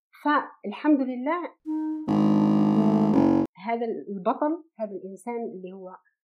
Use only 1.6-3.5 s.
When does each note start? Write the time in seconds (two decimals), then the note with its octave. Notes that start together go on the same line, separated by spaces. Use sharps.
1.66 D#4
2.07 G#1 D4
2.72 A3
3.13 F#1